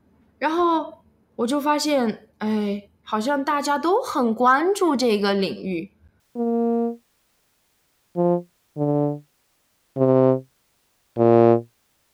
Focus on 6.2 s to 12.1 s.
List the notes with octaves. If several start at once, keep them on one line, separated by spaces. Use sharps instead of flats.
A#3
F3
D3
C3
A#2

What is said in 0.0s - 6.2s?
然后我就发现，哎，好像大家都很关注这个领域。